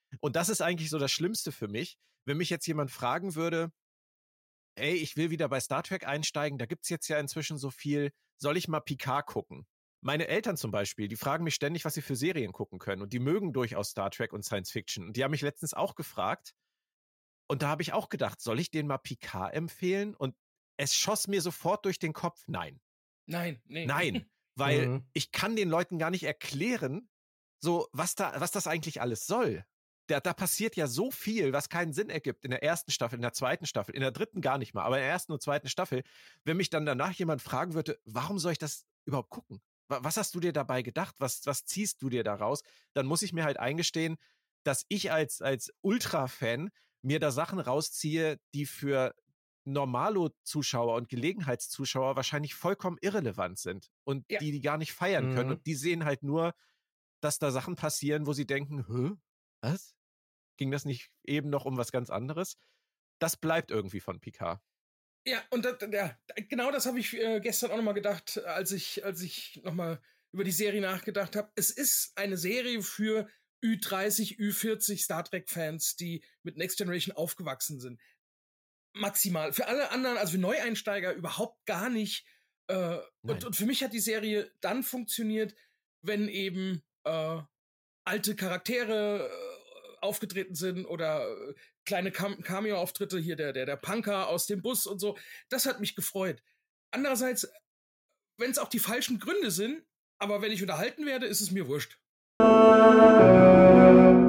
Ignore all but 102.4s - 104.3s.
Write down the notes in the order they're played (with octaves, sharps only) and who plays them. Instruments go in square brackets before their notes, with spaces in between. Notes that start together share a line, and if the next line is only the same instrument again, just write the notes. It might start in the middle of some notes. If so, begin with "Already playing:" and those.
Already playing: [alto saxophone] A3 [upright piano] B3 E4 A4
[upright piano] A4
A4
B3
E4
[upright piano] B2 [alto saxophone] F#3
[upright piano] C#2
C#2
B3
B3